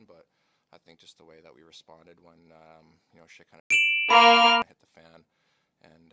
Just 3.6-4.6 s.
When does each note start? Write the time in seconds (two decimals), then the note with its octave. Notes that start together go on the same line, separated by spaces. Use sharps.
3.70 D7 E7 F#7
4.10 A#3 B5 F6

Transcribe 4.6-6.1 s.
of hit the fan, and